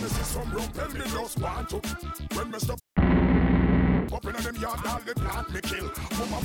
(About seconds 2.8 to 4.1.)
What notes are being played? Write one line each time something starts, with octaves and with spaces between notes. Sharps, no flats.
E1 B1 F2